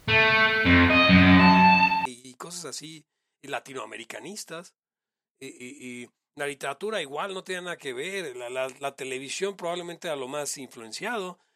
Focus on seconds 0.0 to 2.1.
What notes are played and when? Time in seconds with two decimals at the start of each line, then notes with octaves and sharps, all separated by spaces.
0.08 A3
0.66 F2
0.90 D#5
1.09 F#2
1.40 A5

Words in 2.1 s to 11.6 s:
y cosas así, y latinoamericanistas. Y, la literatura igual no tenía nada que ver, la, la, televisión probablemente era lo más influenciado,